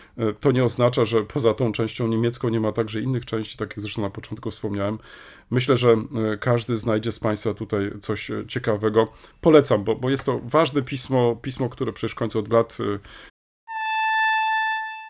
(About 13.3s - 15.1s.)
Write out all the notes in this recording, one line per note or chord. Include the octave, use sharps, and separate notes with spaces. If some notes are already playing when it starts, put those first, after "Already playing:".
A5